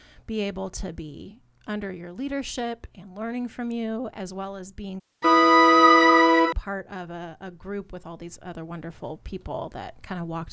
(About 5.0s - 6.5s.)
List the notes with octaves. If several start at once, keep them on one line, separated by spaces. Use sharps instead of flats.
E4 B4 B5 D#6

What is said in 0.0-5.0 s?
be able to be under your leadership and learning from you as well as being